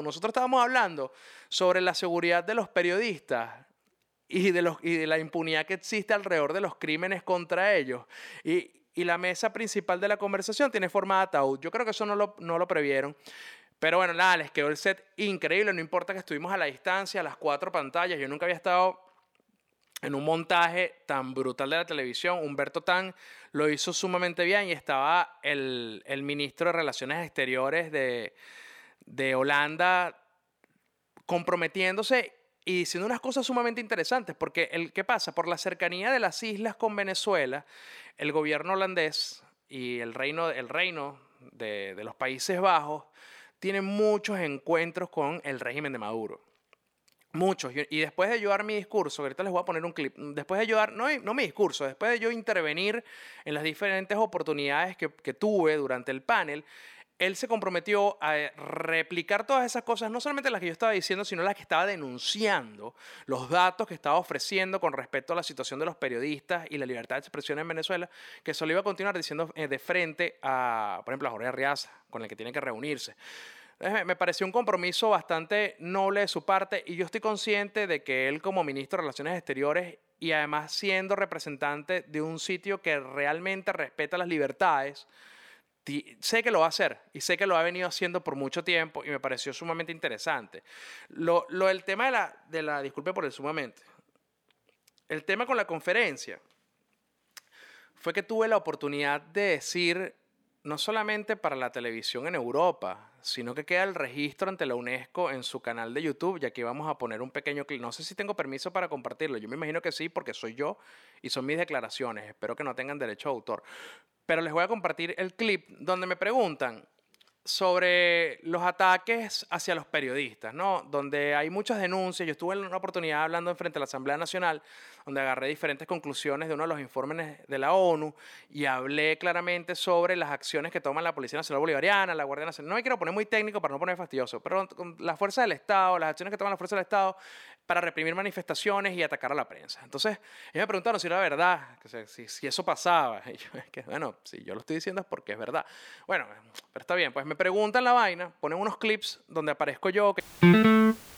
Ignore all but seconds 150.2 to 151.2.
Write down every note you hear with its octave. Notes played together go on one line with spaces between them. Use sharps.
F3
A3
A3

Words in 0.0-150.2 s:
Nosotros estábamos hablando sobre la seguridad de los periodistas y de, los, y de la impunidad que existe alrededor de los crímenes contra ellos. Y, y la mesa principal de la conversación tiene forma de ataúd. Yo creo que eso no lo, no lo previeron. Pero bueno, nada, les quedó el set increíble, no importa que estuvimos a la distancia, a las cuatro pantallas, yo nunca había estado en un montaje tan brutal de la televisión. Humberto Tan lo hizo sumamente bien y estaba el, ministro de Relaciones Exteriores de, de Holanda comprometiéndose y diciendo unas cosas sumamente interesantes, porque el, ¿qué pasa? Por la cercanía de las islas con Venezuela, el gobierno holandés y el reino, el reino de, de los Países Bajos tiene muchos encuentros con el régimen de Maduro. Muchos. Y después de yo dar mi discurso, ahorita les voy a poner un clip, después de yo dar, no, no mi discurso, después de yo intervenir en las diferentes oportunidades que, que tuve durante el panel, él se comprometió a replicar todas esas cosas, no solamente las que yo estaba diciendo, sino las que estaba denunciando, los datos que estaba ofreciendo con respecto a la situación de los periodistas y la libertad de expresión en Venezuela, que eso lo iba a continuar diciendo eh, de frente a, por ejemplo, a Jorge Arriaza, con el que tiene que reunirse. Me pareció un compromiso bastante noble de su parte y yo estoy consciente de que él como ministro de Relaciones Exteriores y además siendo representante de un sitio que realmente respeta las libertades, sé que lo va a hacer y sé que lo ha venido haciendo por mucho tiempo y me pareció sumamente interesante. Lo, lo el tema de la, de la, disculpe por el sumamente, el tema con la conferencia fue que tuve la oportunidad de decir, no solamente para la televisión en Europa, sino que queda el registro ante la UNESCO en su canal de YouTube, y aquí vamos a poner un pequeño clip. No sé si tengo permiso para compartirlo, yo me imagino que sí, porque soy yo y son mis declaraciones, espero que no tengan derecho a autor. Pero les voy a compartir el clip donde me preguntan, sobre los ataques hacia los periodistas, ¿no? Donde hay muchas denuncias. Yo estuve en una oportunidad hablando en frente a la Asamblea Nacional, donde agarré diferentes conclusiones de uno de los informes de la ONU y hablé claramente sobre las acciones que toman la Policía Nacional Bolivariana, la Guardia Nacional. No me quiero poner muy técnico para no poner fastidioso, pero con la fuerza del Estado, las acciones que toman la fuerza del Estado para reprimir manifestaciones y atacar a la prensa. Entonces, ellos me preguntaron si era verdad, si, si eso pasaba. Y yo, es que, bueno, si yo lo estoy diciendo es porque es verdad. Bueno, pero está bien, pues me preguntan la vaina, ponen unos clips donde aparezco yo, que